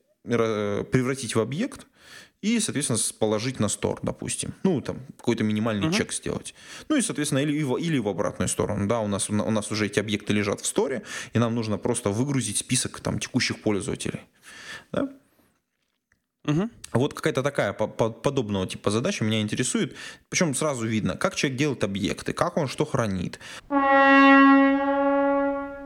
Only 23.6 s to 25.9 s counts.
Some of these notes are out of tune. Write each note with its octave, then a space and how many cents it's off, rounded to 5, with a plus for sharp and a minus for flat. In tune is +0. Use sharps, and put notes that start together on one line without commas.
C#4 -20
C#4 +15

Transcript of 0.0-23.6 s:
превратить в объект и, соответственно, положить на стор, допустим. Ну, там, какой-то минимальный uh-huh. чек сделать. Ну, и, соответственно, или, или в обратную сторону. Да, у нас, у нас уже эти объекты лежат в сторе, и нам нужно просто выгрузить список там, текущих пользователей. Да? Угу. Вот какая-то такая подобного типа задача меня интересует. Причем сразу видно, как человек делает объекты, как он что хранит.